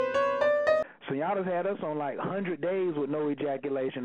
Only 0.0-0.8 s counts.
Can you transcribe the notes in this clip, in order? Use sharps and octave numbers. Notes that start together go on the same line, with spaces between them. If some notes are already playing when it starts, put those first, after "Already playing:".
Already playing: B4 C5
C#5
D5
D#5